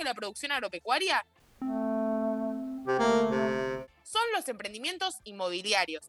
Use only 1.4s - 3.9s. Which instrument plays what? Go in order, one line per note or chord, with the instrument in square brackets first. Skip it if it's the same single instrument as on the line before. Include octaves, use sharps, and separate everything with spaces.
[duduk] A3 [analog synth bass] C4
[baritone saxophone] C3 [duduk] G4
[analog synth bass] G1 [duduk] A3 [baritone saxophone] A#3
[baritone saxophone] C3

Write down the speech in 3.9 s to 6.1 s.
son los emprendimientos inmobiliarios.